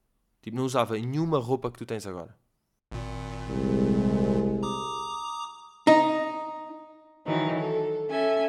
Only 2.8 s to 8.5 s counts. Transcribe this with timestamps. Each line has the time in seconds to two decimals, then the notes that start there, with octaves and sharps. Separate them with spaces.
2.92 G#1 A#2
3.48 C2 G#3
4.63 A#5 D6 D#6
5.87 D#4
7.26 D#3 E3 F#3 D#4
7.60 A4
8.10 C#4 A4 E5 G#5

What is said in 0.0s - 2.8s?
Tipo, não usava nenhuma roupa que tu tens agora.